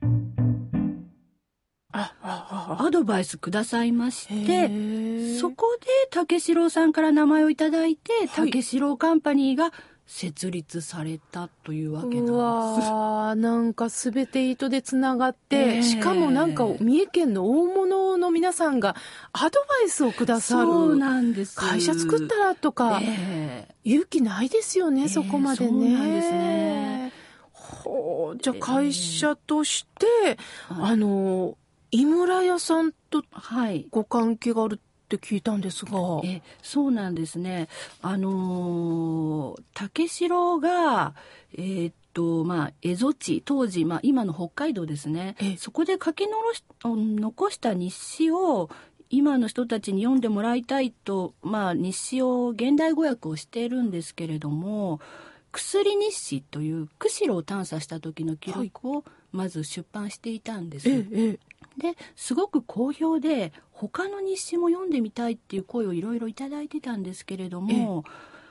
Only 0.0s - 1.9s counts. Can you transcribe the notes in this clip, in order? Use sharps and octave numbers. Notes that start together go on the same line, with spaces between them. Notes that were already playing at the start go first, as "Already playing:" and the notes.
A#2 F#3 B3 D4
A#2 F#3 B3 D4
F3 G#3 B3 D4